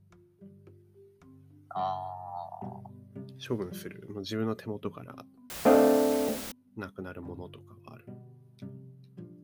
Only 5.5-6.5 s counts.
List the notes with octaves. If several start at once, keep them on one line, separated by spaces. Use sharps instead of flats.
A3 C4 D4 D#5 F5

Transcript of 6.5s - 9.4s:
なくなるものとかはある。